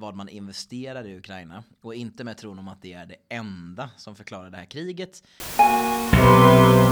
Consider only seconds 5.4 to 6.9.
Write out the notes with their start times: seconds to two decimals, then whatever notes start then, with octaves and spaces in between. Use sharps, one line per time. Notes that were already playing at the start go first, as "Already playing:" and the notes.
5.59 A#3 F#4 G#5
6.13 B1 C3 B4 C6